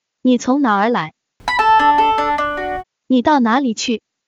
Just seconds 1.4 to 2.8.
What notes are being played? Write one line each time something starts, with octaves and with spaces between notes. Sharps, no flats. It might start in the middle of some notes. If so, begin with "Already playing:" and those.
B5
A4 A5
D4
A4
D4
D4
F#4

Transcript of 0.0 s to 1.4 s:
你从哪儿来？